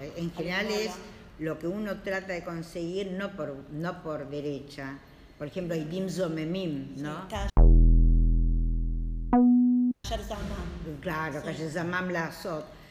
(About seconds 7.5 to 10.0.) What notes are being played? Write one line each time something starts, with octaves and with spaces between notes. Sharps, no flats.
E1
B3